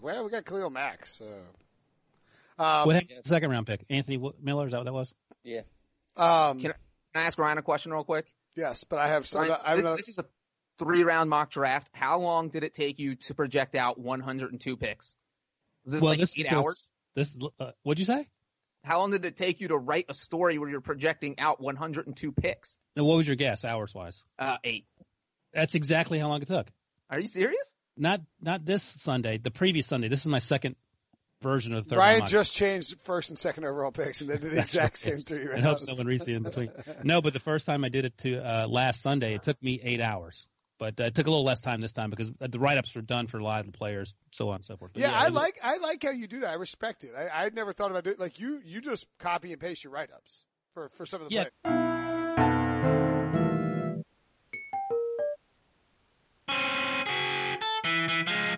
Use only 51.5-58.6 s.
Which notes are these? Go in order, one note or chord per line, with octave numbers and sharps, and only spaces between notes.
B1 E4 F5
F2 B2 B3 D#4 F#5 A5
D3 D#3 A3 C4
A#2 E3 G3 A3 F4 E5
C#7
G5
A#4
D5
C4 C#4
F#4 G#4
A4
E3
E3
F3 G#3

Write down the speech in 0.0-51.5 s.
well, we got Khalil Mack. So, um, what happened to the second round pick? Anthony Miller, is that what that was? Yeah. um, Can I, can I ask Ryan a question real quick? yes, but I have some. Ryan, I don't know. this, this is a three round mock draft. How long did it take you to project out 102 picks? Was this like this eight is hours? This, uh, what'd you say? How long did it take you to write a story where you're projecting out 102 picks? No, what was your guess, hours wise? Uh, eight. That's exactly how long it took. Are you serious? Not not this Sunday, the previous Sunday. This is my second version of the third Ryan just changed first and second overall picks, and they did the exact right. same three and hope rounds. someone reads the in between. No, but the first time I did it to uh, last Sunday, it took me eight hours. But uh, it took a little less time this time because the write ups were done for a lot of the players, so on and so forth. But Yeah, I like I like how you do that. I respect it. I I'd never thought about it. like you. You just copy and paste your write ups for for some of the Yeah, players.